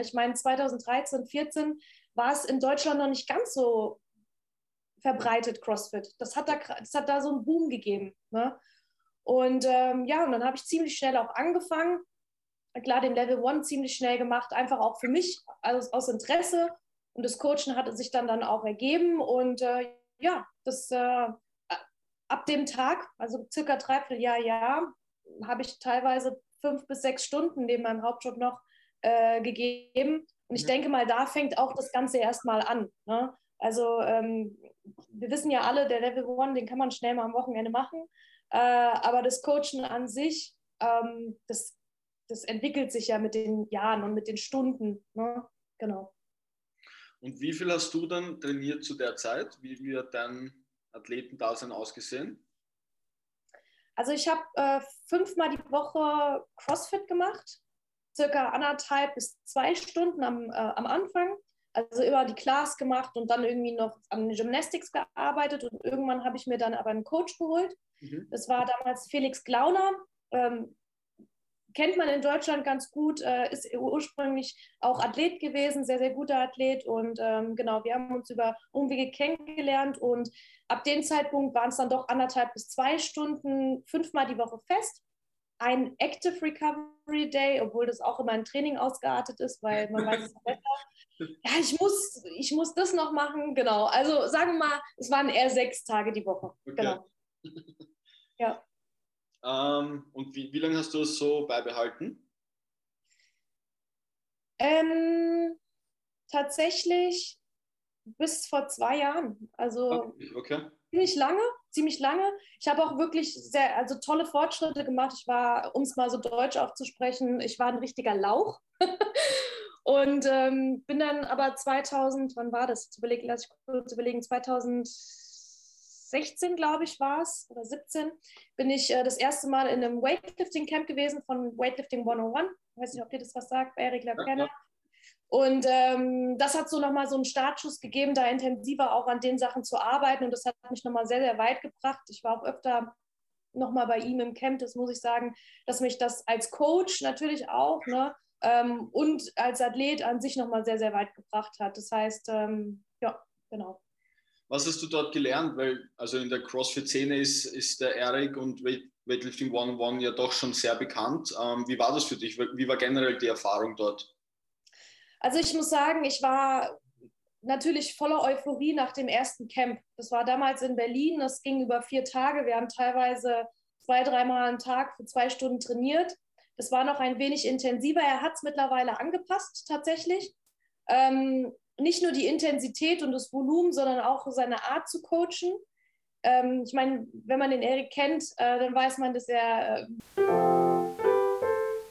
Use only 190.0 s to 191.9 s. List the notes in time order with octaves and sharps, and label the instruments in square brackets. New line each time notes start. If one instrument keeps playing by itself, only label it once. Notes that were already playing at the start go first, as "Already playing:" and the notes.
[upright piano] G4
[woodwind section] C3 F3 C4 [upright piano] F4 A4
[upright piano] A4
G4 B4
A4 C5